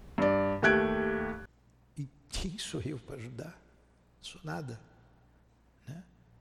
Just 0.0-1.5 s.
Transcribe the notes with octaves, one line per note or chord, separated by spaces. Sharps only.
G2 D5
D#2 A3 G4 F#6 G#6 D7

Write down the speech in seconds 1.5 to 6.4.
E quem sou eu para ajudar? Sou nada. Né?